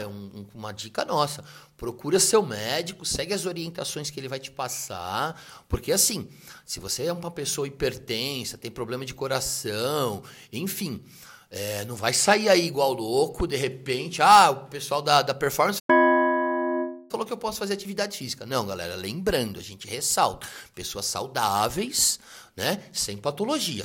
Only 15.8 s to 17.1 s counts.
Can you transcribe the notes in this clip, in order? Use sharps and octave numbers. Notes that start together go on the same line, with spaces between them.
C4 F4 D#5 B5 G#6 C#7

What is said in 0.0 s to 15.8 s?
É um, uma dica nossa. Procura seu médico, segue as orientações que ele vai te passar, porque assim, se você é uma pessoa hipertensa, tem problema de coração, enfim, é, não vai sair aí igual louco, de repente, ah, o pessoal da, da performance